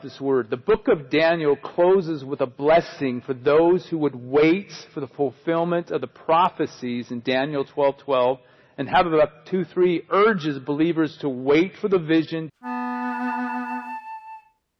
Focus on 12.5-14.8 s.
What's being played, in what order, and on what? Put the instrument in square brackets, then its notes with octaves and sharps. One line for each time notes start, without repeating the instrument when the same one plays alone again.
[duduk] B3 [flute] A5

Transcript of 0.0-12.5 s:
this word, the book of Daniel closes with a blessing for those who would wait for the fulfillment of the prophecies in Daniel 12:12 and Habakkuk 2:3 urges believers to wait for the vision